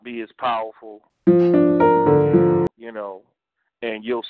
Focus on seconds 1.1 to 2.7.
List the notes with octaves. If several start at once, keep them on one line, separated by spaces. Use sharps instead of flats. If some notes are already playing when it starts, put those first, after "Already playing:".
F3
D4
A#4
D3
F3